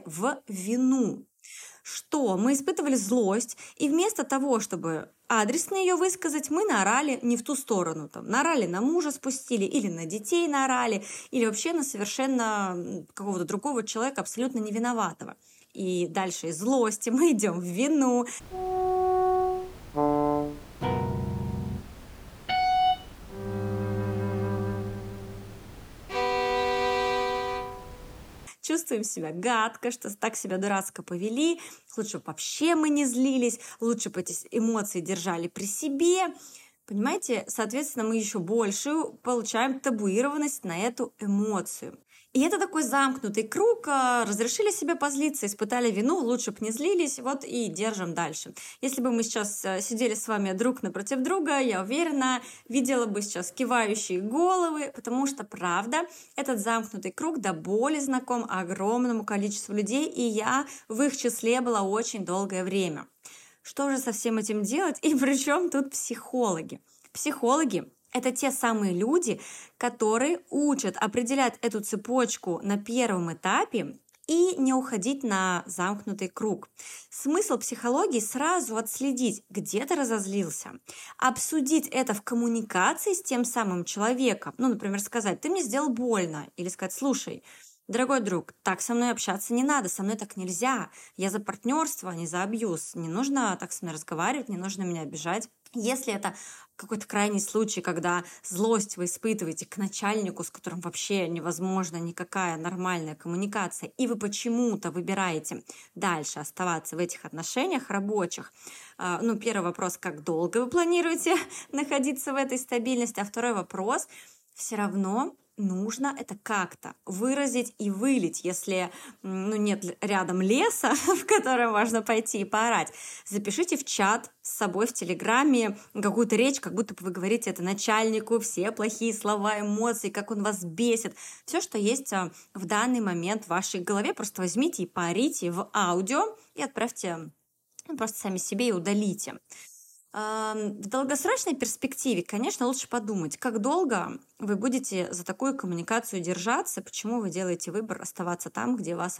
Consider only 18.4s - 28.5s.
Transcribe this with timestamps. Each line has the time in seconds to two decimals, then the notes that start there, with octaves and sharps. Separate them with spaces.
18.52 F#4
19.95 D3
20.81 C#2 F#2 B2 B3 A#4
22.50 F#5
23.31 G#2 G3
26.10 B3 G4